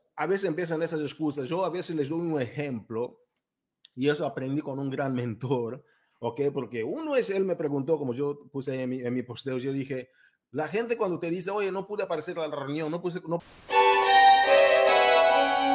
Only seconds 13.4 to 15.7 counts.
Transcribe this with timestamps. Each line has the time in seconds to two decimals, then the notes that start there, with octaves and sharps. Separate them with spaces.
13.71 G4 B4 A5 C#6
14.04 G5 A#5 A#6
14.46 G4 C5 C#5 D#5 E5
14.87 B4 E5 F#5 G#5 C#6 E6
15.26 C#4 F#5 G5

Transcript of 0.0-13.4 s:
a veces empiezan esas excusas, yo a veces les doy un ejemplo y eso aprendí con un gran mentor, ¿ok? Porque uno es, él me preguntó, como yo puse en mi, en mi posteo, yo dije, la gente cuando te dice, oye, no pude aparecer a la reunión, no pude, no